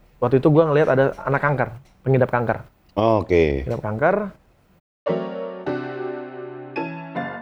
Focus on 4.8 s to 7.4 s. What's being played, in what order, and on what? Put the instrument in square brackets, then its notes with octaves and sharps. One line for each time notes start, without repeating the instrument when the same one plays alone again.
[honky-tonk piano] F#3 A3 C4 A#4 C#5 D5
C3 D4 F#4 G4
E3 C#4 A5 G#6 D#7
F#1 F5 A6